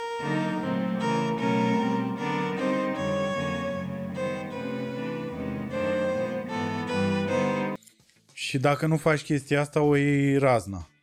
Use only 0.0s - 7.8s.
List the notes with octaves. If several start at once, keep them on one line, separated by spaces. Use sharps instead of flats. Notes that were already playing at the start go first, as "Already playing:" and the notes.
Already playing: A#4
D3 F#3 A#3 D#4
A#2 F#3 A3 C4
C#3 E3 A3 A#4
B2 F#3 A3 C#4 A#4
B2 G3 C4
D3 F#3 B3 D4 A#4
D3 G3 C4 D#4 C5
F2 D3 G3 C#5
F2 D3 F#3 A#3 C#4
F#2 C#3 F#3 A3
D#3 G3 B3 C5
C3 F3 A3 C#4 B4
C3 E3 A3 D4
E2 C3 D#3 G#3 C#4
F#2 D#3 F#3 A3 D4 C5
A#2 F3 G#3 B3
G#2 E3 G#3 B3 A4
G2 E3 G3 B4
D3 G3 B3 D#4 C5